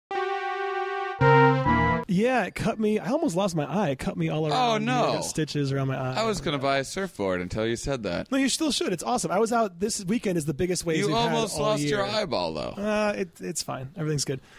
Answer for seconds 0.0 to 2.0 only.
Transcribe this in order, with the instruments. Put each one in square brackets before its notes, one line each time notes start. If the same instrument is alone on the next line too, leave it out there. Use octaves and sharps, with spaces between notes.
[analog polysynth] F#4 G4
[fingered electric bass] C#3 [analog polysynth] C4 [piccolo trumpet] A#4
[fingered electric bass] D#1 D4 [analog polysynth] E3 A#3 [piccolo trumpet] B5